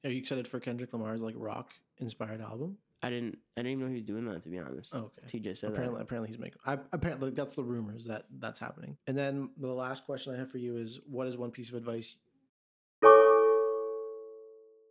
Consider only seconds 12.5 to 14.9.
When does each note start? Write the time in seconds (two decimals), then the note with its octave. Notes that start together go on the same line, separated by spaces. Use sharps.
13.02 E4 A4 C#5 G#5 C#6 D6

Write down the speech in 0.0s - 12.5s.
Are you excited for Kendrick Lamar's like rock inspired album? I didn't I didn't even know he was doing that to be honest. Oh, okay. Just said Apparently, that. apparently he's making. I, apparently, that's the rumors that that's happening. And then the last question I have for you is: What is one piece of advice,